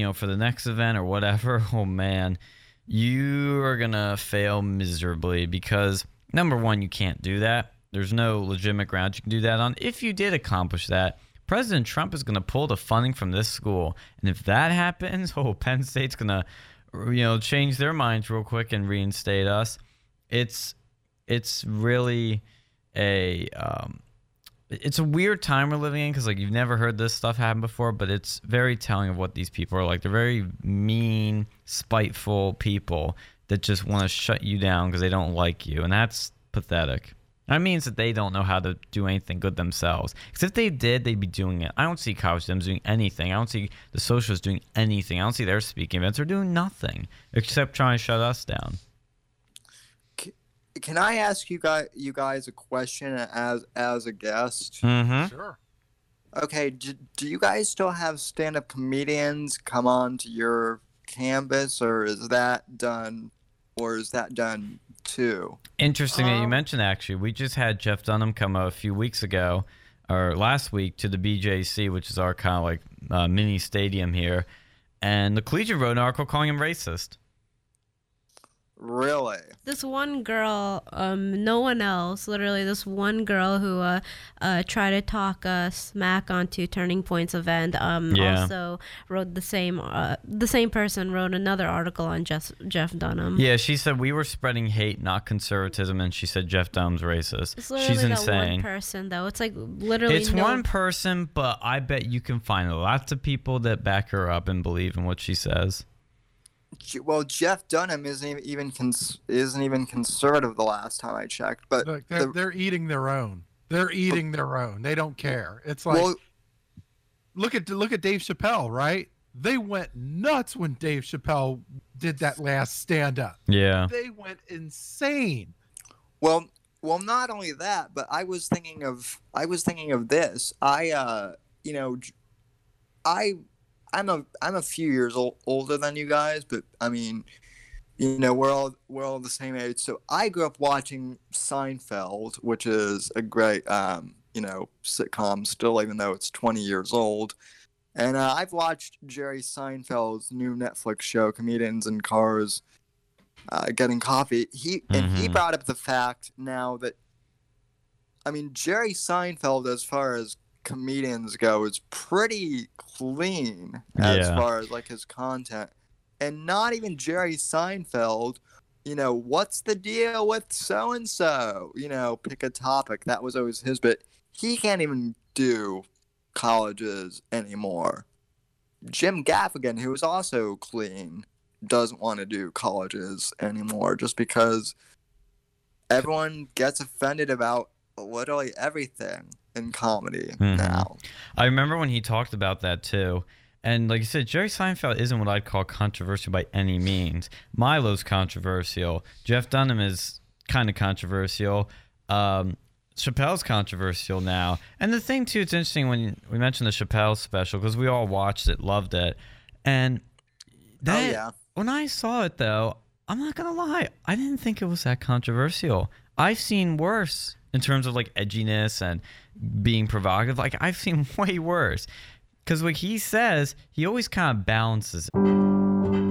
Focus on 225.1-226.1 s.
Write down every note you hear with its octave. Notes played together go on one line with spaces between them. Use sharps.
G1 G2 G3 D4
G2 G3 D4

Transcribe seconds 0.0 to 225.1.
know, for the next event or whatever, oh man, you are gonna fail miserably because number one, you can't do that. There's no legitimate grounds you can do that on. If you did accomplish that, President Trump is gonna pull the funding from this school, and if that happens, oh, Penn State's gonna, you know, change their minds real quick and reinstate us. It's it's really a um, it's a weird time we're living in because like you've never heard this stuff happen before but it's very telling of what these people are like. They're very mean spiteful people that just want to shut you down because they don't like you and that's pathetic. That means that they don't know how to do anything good themselves. Because if they did they'd be doing it. I don't see college dems doing anything. I don't see the socialists doing anything. I don't see their speaking events they're doing nothing except trying to shut us down Can I ask you guys you guys a question as as a guest? mm-hmm Sure. Okay, do, do you guys still have stand-up comedians come on to your campus, or is that done, or is that done too? Interesting that you Um, mentioned. Actually, we just had Jeff Dunham come a few weeks ago, or last week, to the BJC, which is our kind of like uh, mini stadium here, and the Collegian wrote an article calling him racist. Really? this one girl, um, no one else, literally this one girl who uh, uh, tried to talk uh, smack onto Turning Point's event. Um, Yeah. also wrote the same. Uh, the same person wrote another article on Jeff Jeff Dunham. Yeah, she said we were spreading hate, not conservatism, and she said Jeff Dunham's racist. It's literally She's that insane. one person though. It's like literally It's no, one person, but I bet you can find lots of people that back her up and believe in what she says. Je- Well, Jeff Dunham isn't even- even cons- isn't even conservative. The last time I checked, but Look, they're, the- they're eating their own. They're eating their own. They don't care. It's like well, look at look at Dave Chappelle, right? They went nuts when Dave Chappelle did that last stand up. Yeah. They went insane. Well, well, not only that, but I was thinking of I was thinking of this. I, uh, you know, j- I, I'm a I'm a few years ol- older than you guys, but I mean, you know, we're all we're all the same age. So I grew up watching Seinfeld, which is a great, um, you know, sitcom still, even though it's 20 years old. And uh, I've watched Jerry Seinfeld's new Netflix show, Comedians in Cars, uh, Getting Coffee. He and he Mhm. brought up the fact now that, I mean, Jerry Seinfeld, as far as comedians go, is pretty clean as Yeah. far as like his content, and not even Jerry Seinfeld. You know, what's the deal with so and so? You know, pick a topic. That was always his bit. He can't even do colleges anymore. Jim Gaffigan, who is also clean, doesn't want to do colleges anymore just because everyone gets offended about literally everything in comedy Mhm. now. I remember when he talked about that too. And like you said, Jerry Seinfeld isn't what I'd call controversial by any means. Milo's controversial. Jeff Dunham is kind of controversial. Um, Chappelle's controversial now. And the thing too, it's interesting when we mentioned the Chappelle special because we all watched it, loved it, and that, oh yeah. when I saw it though, I'm not gonna lie, I didn't think it was that controversial. I've seen worse in terms of like edginess and being provocative. Like I've seen way worse. Because what he says, he always kind of balances